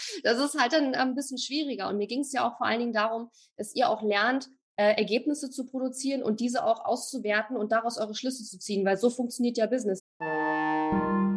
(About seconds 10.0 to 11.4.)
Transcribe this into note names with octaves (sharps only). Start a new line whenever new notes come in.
D#3 A5
G3 F4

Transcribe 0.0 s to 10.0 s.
Das ist halt dann ein bisschen schwieriger. Und mir ging es ja auch vor allen Dingen darum, dass ihr auch lernt, äh, Ergebnisse zu produzieren und diese auch auszuwerten und daraus eure Schlüsse zu ziehen, weil so funktioniert ja Business.